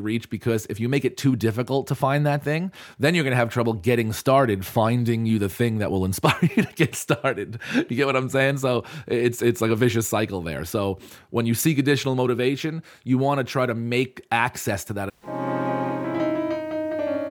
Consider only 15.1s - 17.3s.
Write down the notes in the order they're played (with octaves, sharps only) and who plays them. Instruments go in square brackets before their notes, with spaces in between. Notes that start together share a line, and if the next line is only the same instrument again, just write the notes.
[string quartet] C3 F3 G#3 C#4 [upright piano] D#4
[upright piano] D#4
D#4
D#4
E4
E4
D#4
E4
D#4
D#4
D#4
D4
C#4
D4